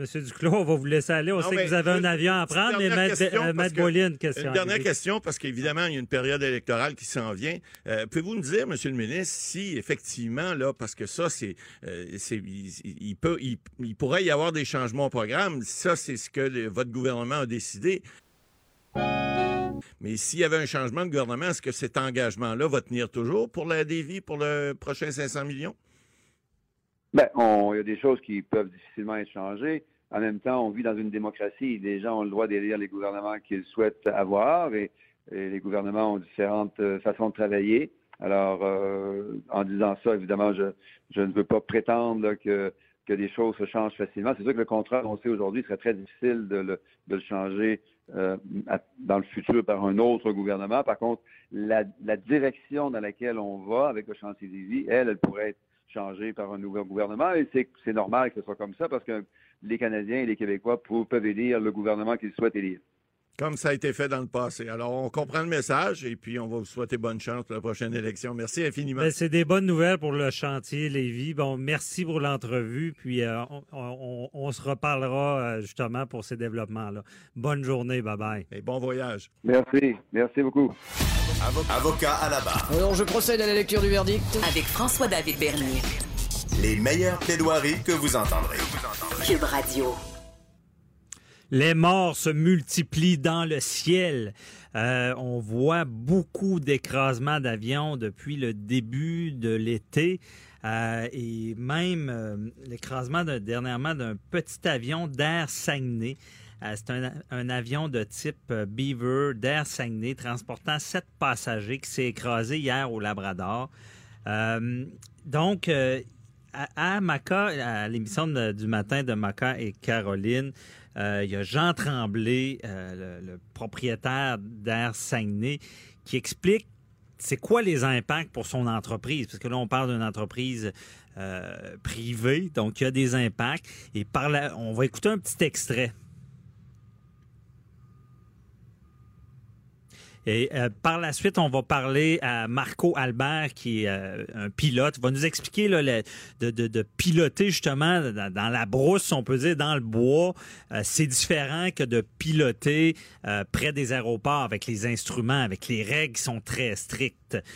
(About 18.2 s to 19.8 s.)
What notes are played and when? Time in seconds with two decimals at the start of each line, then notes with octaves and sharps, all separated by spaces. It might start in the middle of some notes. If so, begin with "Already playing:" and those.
18.95 C#2 A#2 C#3 C#4 D#5 F#5 G#5
19.37 F#4